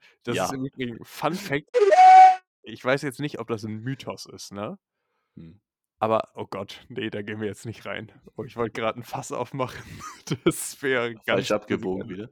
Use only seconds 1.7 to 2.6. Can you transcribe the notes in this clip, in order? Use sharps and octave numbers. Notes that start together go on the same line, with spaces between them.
B4
G#4
G4
D#5
F#5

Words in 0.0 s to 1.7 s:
Das Ja. ist im Übrigen Fun Fact.